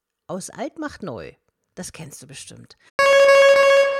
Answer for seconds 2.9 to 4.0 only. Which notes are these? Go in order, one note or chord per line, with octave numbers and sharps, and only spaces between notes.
C#5
C#5
C#5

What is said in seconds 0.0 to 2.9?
Aus alt macht neu. Das kennst du bestimmt.